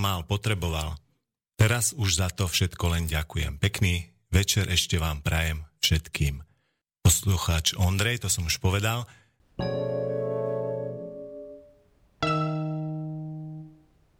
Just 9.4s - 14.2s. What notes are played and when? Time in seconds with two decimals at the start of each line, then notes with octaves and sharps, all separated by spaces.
9.59 B2 F3 A3 C#4 G#4 C#5 D5
12.23 D#3 E5 E6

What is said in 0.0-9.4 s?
mal, potreboval. Teraz už za to všetko len ďakujem. Pekný večer ešte vám prajem všetkým poslucháč Ondrej, to som už povedal.